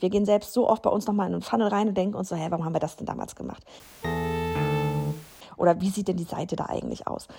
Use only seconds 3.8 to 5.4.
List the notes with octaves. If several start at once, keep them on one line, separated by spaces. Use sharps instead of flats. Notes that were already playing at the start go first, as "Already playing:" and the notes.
E2 G#4 A4 A#6
D2 D#3